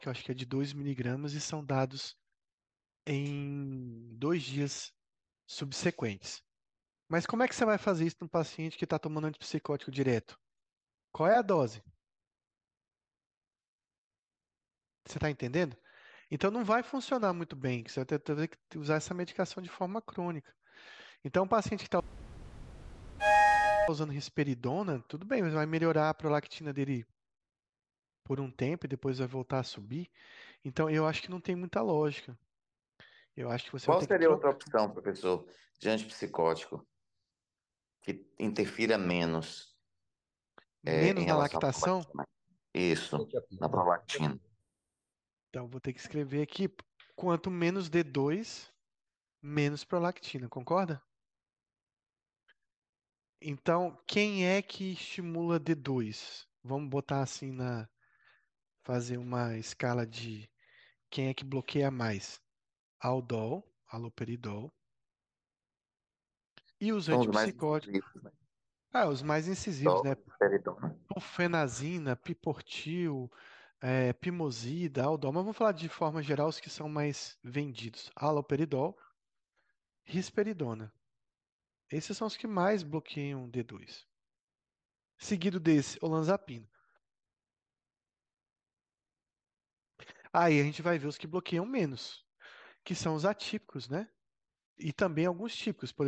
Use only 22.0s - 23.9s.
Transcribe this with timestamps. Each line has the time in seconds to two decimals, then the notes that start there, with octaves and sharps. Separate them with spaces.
23.22 D#5 G#5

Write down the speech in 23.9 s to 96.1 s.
usando risperidona, tudo bem, mas vai melhorar a prolactina dele por um tempo e depois vai voltar a subir. Então, eu acho que não tem muita lógica. Eu acho que você vai Qual ter que seria outra trocar opção, professor, de antipsicótico que interfira menos é, em menos na relação à lactação. prolactina? Isso, na prolactina. Então, eu vou ter que escrever aqui: quanto menos D2, menos prolactina, concorda? Então, quem é que estimula D2? Vamos botar assim na fazer uma escala de quem é que bloqueia mais? Aldol, haloperidol e os São os mais né? Ah, os mais incisivos, né? Dol, risperidona. Flufenazina, Piportil, é, Pimosida, Aldol. Mas vamos falar de forma geral os que são mais vendidos. Haloperidol, Risperidona. Esses são os que mais bloqueiam D2. Seguido desse, olanzapina. Aí a gente vai ver os que bloqueiam menos, que são os atípicos, né? E também alguns típicos, por